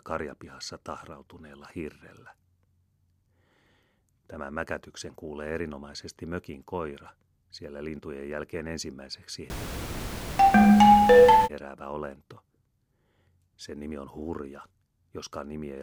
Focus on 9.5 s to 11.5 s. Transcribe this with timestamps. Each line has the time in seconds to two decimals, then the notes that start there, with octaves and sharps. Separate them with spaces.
10.39 G5
10.54 G#3
10.80 G#5
11.09 B4
11.29 A5